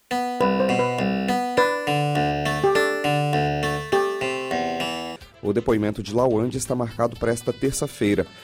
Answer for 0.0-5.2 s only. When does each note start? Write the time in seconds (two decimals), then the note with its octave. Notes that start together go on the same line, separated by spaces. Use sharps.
0.11 B3
0.41 C2 B4
0.60 C5
0.69 B2
0.79 B4
0.99 C2
1.29 B3
1.57 D4 B4
1.87 D3
2.16 D2
2.46 A3
2.64 G4
2.75 D4 A4
3.04 D3
3.33 D2
3.63 A3
3.92 A3 G4
4.21 C3
4.51 E2
4.80 E3